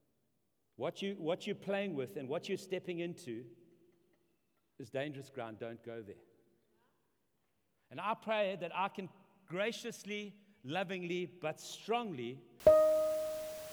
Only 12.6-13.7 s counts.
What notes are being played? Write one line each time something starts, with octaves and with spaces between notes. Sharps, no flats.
D#5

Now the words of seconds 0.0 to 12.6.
what, you, what you're playing with and what you're stepping into is dangerous ground. Don't go there. And I pray that I can graciously, lovingly, but strongly